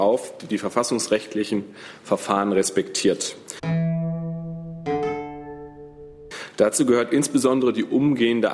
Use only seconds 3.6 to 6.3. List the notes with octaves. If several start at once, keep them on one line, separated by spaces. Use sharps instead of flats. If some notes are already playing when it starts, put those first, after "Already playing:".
E3
D3
A4